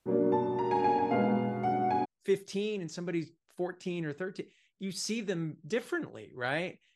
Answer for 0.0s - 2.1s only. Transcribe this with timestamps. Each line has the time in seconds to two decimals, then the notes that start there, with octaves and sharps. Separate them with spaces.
0.06 B2 F#3 A#3 D4
0.32 A5
0.59 A#5
0.71 G#5
0.84 G#5
0.98 G#5
1.11 B2 G#3 B3 F5
1.63 F#5
1.91 G#5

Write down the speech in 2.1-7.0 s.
15 and somebody's 14 or 13, you see them differently, right?